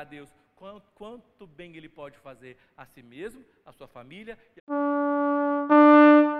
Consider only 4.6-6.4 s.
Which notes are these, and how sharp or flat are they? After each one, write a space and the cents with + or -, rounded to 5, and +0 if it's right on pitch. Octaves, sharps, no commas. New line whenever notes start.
D4 -35
D4 +20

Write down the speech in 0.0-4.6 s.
Deus, quanto, quanto bem ele pode fazer a si mesmo, a sua família e